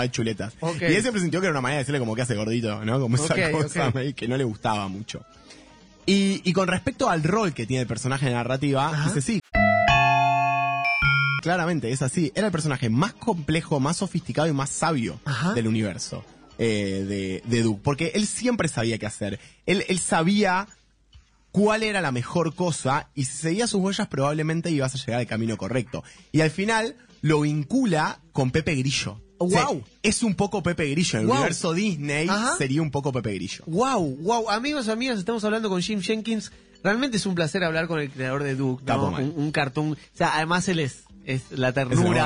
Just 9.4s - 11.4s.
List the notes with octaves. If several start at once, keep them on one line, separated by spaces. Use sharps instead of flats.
G#2 G#3 E5 F5
C3 C#4 G#5 A5 C#6 D#7 F#7
D7
C#3 F6 C#7